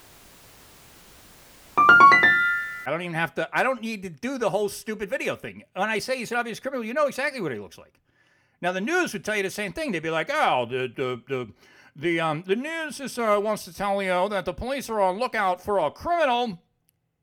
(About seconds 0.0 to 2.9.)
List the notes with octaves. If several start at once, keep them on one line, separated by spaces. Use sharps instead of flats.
D6
F6
C#6
B6
A6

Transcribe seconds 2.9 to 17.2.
I don't even have to I don't need to do the whole stupid video thing. When I say he's an obvious criminal, you know exactly what he looks like. Now the news would tell you the same thing. They'd be like, "Oh, the the the the um the news is, uh, wants to tell you that the police are on lookout for a criminal